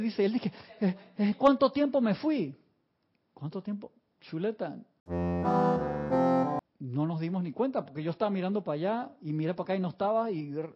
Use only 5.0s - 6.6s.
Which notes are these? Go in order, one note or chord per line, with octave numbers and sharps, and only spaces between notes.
F2
E3 G3 B3
D2
C3 F3 C4
D3